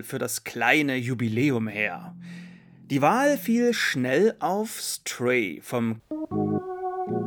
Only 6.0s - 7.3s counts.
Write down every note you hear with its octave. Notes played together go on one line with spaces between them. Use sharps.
D#4
G#2 D#3 G#3 F#4
A#2 F3 G#3